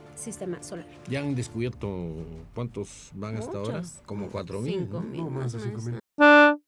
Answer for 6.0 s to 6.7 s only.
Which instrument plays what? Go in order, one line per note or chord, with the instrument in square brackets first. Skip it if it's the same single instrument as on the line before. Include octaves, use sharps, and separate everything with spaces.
[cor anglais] D4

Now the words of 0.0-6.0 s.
sistema solar. ¿Ya han descubierto cuántos van hasta ahora? Como 4.000. Cinco ¿no? mil, No, más más de o menos, 5.000.